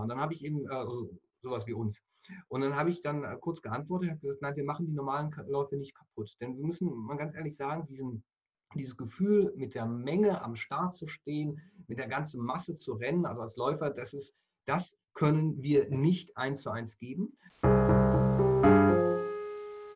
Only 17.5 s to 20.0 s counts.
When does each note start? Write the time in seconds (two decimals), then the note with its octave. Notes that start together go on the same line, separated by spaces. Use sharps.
17.63 C2 G#4
17.89 C2
18.14 C2
18.39 G3
18.63 G2 G#4
18.89 F3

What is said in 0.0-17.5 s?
Und dann habe ich eben, äh, sowas wie uns. Und dann habe ich dann äh, kurz geantwortet, habe gesagt, nein, wir machen die normalen Läufe nicht kaputt. Denn wir müssen mal ganz ehrlich sagen, diesen dieses Gefühl, mit der Menge am Start zu stehen, mit der ganzen Masse zu rennen, also als Läufer, das ist, das können wir nicht eins zu eins geben.